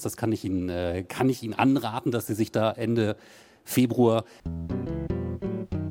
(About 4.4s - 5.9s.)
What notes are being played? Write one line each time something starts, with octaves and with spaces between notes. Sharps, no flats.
E2
F#2 B2 G3
C#2 E3
F2 B2 F3 G3
A2 F#3 G3
F#2 D#3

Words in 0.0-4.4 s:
Das kann ich Ihnen, äh, kann ich Ihnen anraten, dass Sie sich da Ende Februar